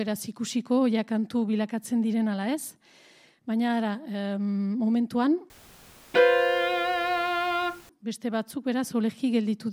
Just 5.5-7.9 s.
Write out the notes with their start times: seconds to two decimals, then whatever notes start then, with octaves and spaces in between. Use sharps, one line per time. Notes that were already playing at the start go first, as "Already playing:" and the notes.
6.15 F4 B4 C5